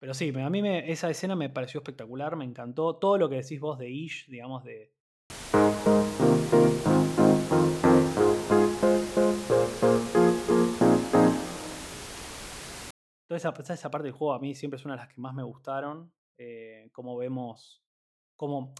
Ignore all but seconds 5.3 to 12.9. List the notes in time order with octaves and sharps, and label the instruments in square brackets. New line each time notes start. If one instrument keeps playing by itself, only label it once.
[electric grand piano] G#2 G#3 D#4 A#4
G#2 G#3 D#4 A#4
C3 D#3 A#3 F4 A#4
C3 D#3 A#3 F4 A#4
G#2 D#3 G#3 C4 F4
G#2 D#3 G#3 C4 F4
F2 D#3 C4 F4 A#4
F2 D#3 C4 F4 A#4
G#2 G#3 F4 G#4
G#2 G#3 F4 G#4
G#3 F4 C5
G#3 F4 C5
A#2 A#3 G#4 C5
A#2 A#3 G#4 C5
F3 A#3 F4 G#4
F3 A#3 F4 G#4
A#2 F3 C4 D#4 G#4
A#2 F3 C4 D#4 G#4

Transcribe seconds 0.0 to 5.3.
Pero sí, a mí me, esa escena me pareció espectacular, me encantó. Todo lo que decís vos de Ish, digamos, de.